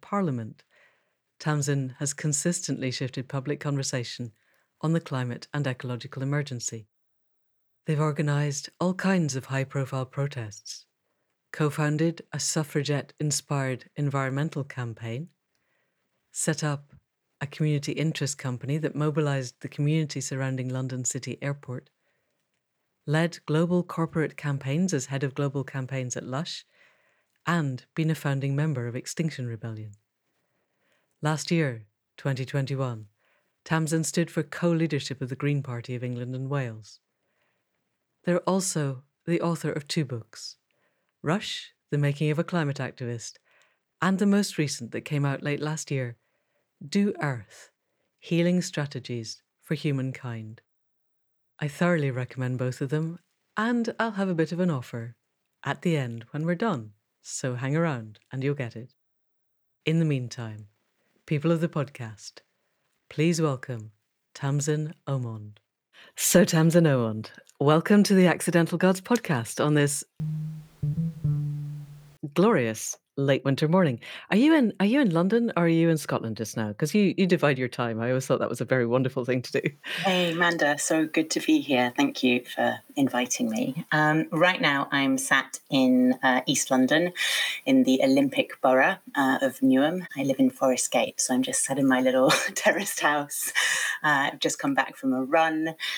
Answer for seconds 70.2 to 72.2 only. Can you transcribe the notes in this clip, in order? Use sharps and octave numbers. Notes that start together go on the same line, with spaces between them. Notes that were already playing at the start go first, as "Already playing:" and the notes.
Already playing: D#3
D3
E3
D3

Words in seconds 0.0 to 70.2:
Parliament, Tamsin has consistently shifted public conversation on the climate and ecological emergency. They've organised all kinds of high profile protests, co founded a suffragette inspired environmental campaign, set up a community interest company that mobilised the community surrounding London City Airport, led global corporate campaigns as head of global campaigns at Lush, and been a founding member of Extinction Rebellion. Last year, 2021, Tamsin stood for co leadership of the Green Party of England and Wales. They're also the author of two books Rush, The Making of a Climate Activist, and the most recent that came out late last year, Do Earth Healing Strategies for Humankind. I thoroughly recommend both of them, and I'll have a bit of an offer at the end when we're done, so hang around and you'll get it. In the meantime, people of the podcast, please welcome Tamsin Omond. So, Tamsin Omond, welcome to the Accidental Gods podcast on this